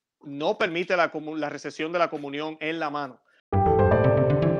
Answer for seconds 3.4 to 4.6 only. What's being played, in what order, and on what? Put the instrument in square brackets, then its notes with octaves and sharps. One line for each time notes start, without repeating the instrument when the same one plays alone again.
[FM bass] G2 [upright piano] G4
[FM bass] E2 [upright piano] A4
[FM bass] G2 [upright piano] C5
[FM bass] A2 [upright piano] D5
[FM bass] C3
C3
D3
E3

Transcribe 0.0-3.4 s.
no permite la, la recesión de la comunión en la mano.